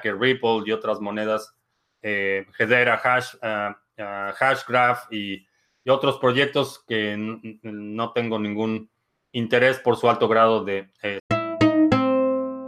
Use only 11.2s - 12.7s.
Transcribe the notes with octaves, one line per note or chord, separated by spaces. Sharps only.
E4
D#4
C4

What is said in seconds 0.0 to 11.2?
que Ripple y otras monedas, eh, Hedera, Hash, uh, Hashgraph y, otros proyectos que no tengo ningún interés por su alto grado de eh,